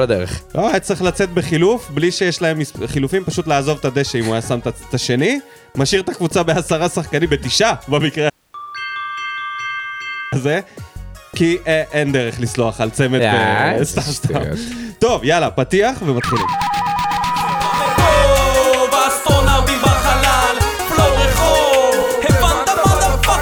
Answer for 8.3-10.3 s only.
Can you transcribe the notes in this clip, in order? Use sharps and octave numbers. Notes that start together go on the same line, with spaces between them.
D6
G6 C7 E7 G7
D6
G6 C7 E7 G7
D6
G6 C7 E7 G7
D6
G6 C7 E7 G7